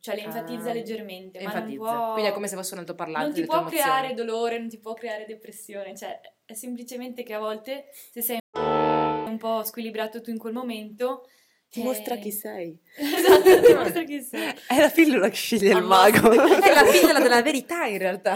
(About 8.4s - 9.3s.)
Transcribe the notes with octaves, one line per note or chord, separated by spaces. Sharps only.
D#2 B3 A4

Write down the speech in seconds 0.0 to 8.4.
Cioè le enfatizza Ah, leggermente, ma Enfatizza. non può... Quindi è come se fosse un altoparlante non ti può emozioni. creare dolore, non ti può creare depressione, cioè è semplicemente che a volte se sei